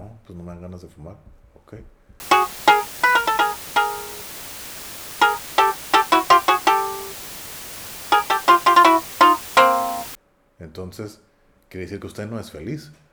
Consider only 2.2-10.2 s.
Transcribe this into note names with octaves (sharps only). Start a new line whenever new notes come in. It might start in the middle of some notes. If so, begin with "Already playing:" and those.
F#4 G#4
G#4 A#4
B4
A#4
A4
G#4 A#4
G#4 A#4
G#4 A#4
G4 A4
G4 A4
E4 F#4
F4 G4
F#4 G#4
G4 A4
G#4 A#4
G4 A4
F4 G4
F4 G4
F4
E4 F#4
D#4 F4
A#3 C4